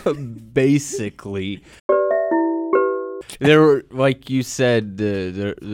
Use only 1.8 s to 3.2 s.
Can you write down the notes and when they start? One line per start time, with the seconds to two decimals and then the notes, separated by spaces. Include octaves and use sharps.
1.89 G4 D5
1.92 B4
2.11 E5
2.31 E4
2.73 G4 B4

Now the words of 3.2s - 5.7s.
there were like you said uh, there,